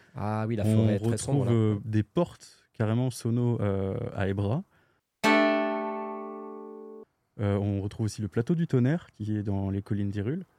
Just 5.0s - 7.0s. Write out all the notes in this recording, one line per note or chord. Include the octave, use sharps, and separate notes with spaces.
A3 D4 G4 A4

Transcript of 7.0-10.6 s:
Euh, on retrouve aussi le plateau du tonnerre qui est dans les collines d'Hyrule.